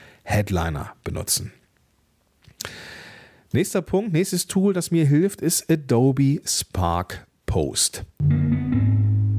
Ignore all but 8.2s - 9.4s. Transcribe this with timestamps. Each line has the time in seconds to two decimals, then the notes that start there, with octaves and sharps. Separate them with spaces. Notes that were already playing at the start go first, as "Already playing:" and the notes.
Already playing: F#2 D3
8.30 A#3
8.52 B3
8.72 G#2 C4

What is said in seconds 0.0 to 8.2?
Headliner benutzen. Nächster Punkt, nächstes Tool, das mir hilft, ist Adobe Spark Post.